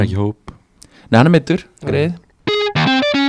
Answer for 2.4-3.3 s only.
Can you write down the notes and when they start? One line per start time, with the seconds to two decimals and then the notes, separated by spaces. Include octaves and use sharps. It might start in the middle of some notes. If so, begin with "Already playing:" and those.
2.48 G#4
2.76 D#2
2.87 C4
3.03 D5
3.14 C#4